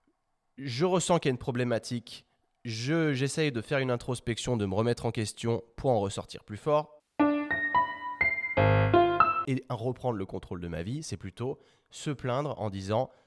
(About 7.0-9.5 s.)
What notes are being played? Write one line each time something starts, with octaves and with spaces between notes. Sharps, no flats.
D4
A#6
B5
C7
G#1
F4
E6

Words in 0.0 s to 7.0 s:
je ressens qu'il y a une problématique, j'essaye de faire une introspection, de me remettre en question pour en ressortir plus fort